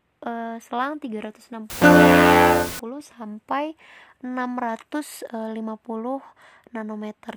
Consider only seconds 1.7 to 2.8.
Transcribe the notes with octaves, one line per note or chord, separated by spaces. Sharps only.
F2 F3 D4 F#6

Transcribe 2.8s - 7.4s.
sampai 650 nanometer.